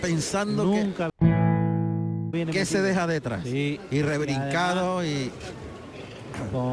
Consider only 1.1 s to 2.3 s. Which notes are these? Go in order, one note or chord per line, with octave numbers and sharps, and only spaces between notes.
A2 E3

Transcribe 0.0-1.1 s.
pensando Nunca que,